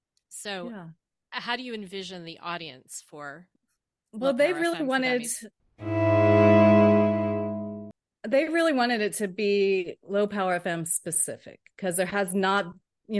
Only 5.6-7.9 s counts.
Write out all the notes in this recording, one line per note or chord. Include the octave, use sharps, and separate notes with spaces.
G#2 G#3 E4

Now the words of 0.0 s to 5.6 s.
so Yeah. how do you envision the audience for Well, they really FM wanted